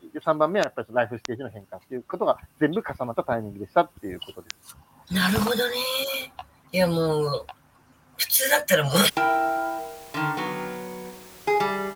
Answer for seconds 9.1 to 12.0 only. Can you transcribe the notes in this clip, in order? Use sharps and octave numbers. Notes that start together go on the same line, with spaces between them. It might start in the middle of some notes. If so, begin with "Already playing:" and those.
E4 A#4 G5
D3 D#3
F#3 B3
G#4
G3